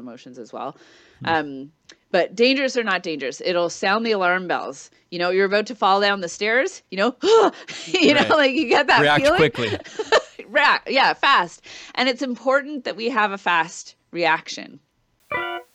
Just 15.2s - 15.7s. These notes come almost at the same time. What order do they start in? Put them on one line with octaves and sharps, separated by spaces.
D5 B4 F4 F5 F#5